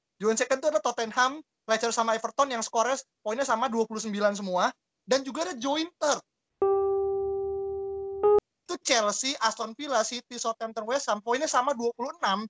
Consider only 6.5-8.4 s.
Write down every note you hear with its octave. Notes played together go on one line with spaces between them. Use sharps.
G4
G#4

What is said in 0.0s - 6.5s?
Join second itu ada Tottenham, Leicester sama Everton yang skornya poinnya sama 29 semua. Dan juga ada join third.